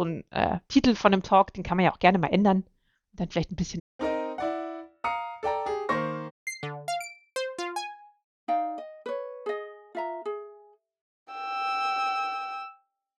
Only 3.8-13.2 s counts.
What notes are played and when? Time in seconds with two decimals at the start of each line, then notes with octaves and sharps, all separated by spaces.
3.99 C4 D#4 A#4 D#5
4.38 E4 D5 F#5
5.04 F5 A#5 D#6 C#7
5.43 A4 D5 G5 A#5
5.66 G4 G#4
5.89 D#3 A#3 C5 C#6 A#6
6.47 C7
6.63 D3
6.88 F5
7.01 D7
7.36 C5
7.58 F4
7.76 G#5
8.48 D#4 D5 F5 G5
8.78 D#5
9.06 B4 C#5
9.46 G#4 D#5
9.95 F4 E5 A#5
10.25 G#4
11.33 G5 E6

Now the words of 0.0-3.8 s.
ein äh, Titel von einem Talk, den kann man ja auch gerne mal ändern. Und dann vielleicht ein bisschen